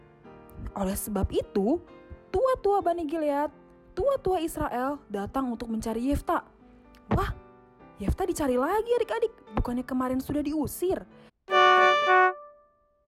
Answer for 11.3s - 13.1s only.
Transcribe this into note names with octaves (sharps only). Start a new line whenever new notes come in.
F#4 D5
D5
F#4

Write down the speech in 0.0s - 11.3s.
Oleh sebab itu, tua-tua Bani Gilead, tua-tua Israel datang untuk mencari Yefta. Wah, Yefta dicari lagi adik-adik, bukannya kemarin sudah diusir.